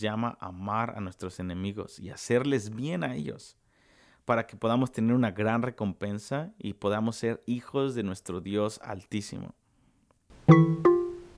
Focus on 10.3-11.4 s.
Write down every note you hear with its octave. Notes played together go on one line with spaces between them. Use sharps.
D#3 E3 E4 A4 C#6 B6
F4 G4